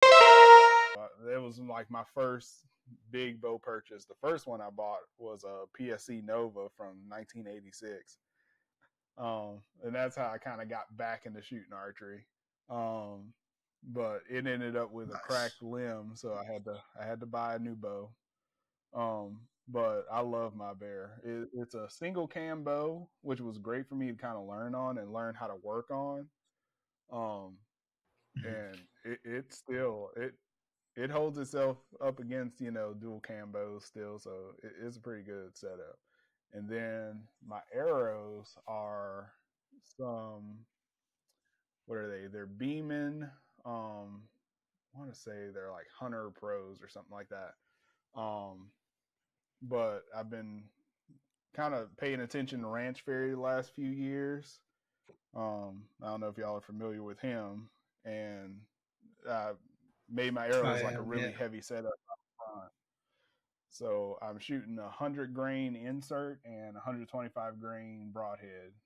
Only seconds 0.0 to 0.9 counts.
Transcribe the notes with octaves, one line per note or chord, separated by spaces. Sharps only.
C5
E5
A#4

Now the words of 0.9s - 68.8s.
I- That was like my first big bow purchase. The first one I bought was a PSE Nova from 1986. Um, and that's how I kind of got back into shooting archery. Um, but it ended up with Nice. a cracked limb, so I had to I had to buy a new bow. Um, but I love my bear. It, it's a single cam bow, which was great for me to kind of learn on and learn how to work on. Um, Mhm. and it, it still it it holds itself up against you know dual cam bows still, so it, it's a pretty good setup. And then my arrows are some what are they? They're Beman. Um, I want to say they're like Hunter Pros or something like that. Um, but I've been kind of paying attention to Ranch Fairy the last few years. Um, I don't know if y'all are familiar with him, and I made my arrows like a really yeah. heavy setup. So I'm shooting a hundred grain insert and 125 grain broadhead.